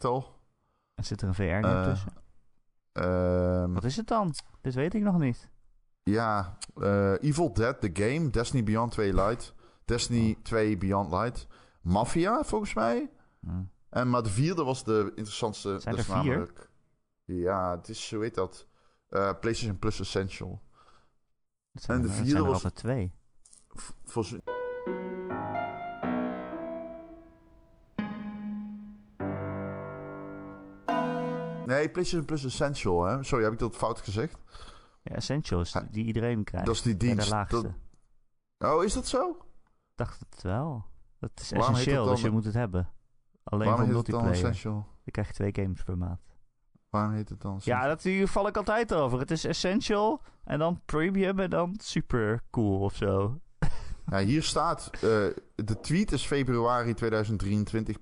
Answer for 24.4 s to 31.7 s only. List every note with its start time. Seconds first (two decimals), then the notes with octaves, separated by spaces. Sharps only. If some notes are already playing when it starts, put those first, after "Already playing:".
24.47 B4
24.86 F#3
25.30 G#1
25.55 F5
26.03 B1
26.52 E4
27.99 G#3
29.20 G1 G2
30.88 E3 A3 B3 D4 E5 F5 B5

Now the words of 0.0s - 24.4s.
al. En zit er een VR-game Eh, tussen? Ehm, Wat is het dan? Dit weet ik nog niet. Ja, eh, Evil Dead, the game. Destiny Beyond 2 Light. Destiny 2 Beyond Light. Mafia, volgens mij. En, maar de vierde was de interessantste. Zijn is er vier? Ja, het is, hoe heet dat? PlayStation Plus Essential. En de er- vierde zijn er was- altijd twee. Volgens-